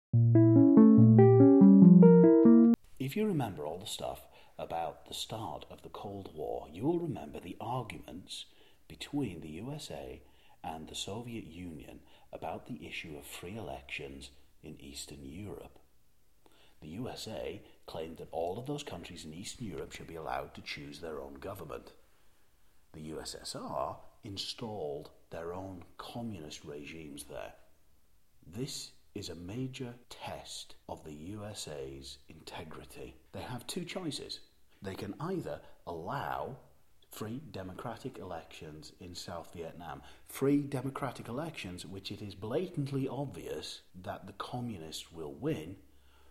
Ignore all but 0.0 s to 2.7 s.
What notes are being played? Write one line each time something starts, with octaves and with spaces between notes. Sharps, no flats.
A#2
E4
C#4
A3
A#2
G4
C#4
G3
F3
A#4
E4
A#3